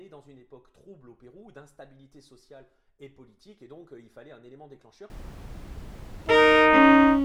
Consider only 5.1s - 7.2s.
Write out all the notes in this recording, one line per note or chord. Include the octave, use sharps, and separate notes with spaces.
D#4 A#4
C#4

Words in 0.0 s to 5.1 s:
est dans une époque trouble au Pérou, d'instabilité sociale et politique, et donc euh, il fallait un élément déclencheur,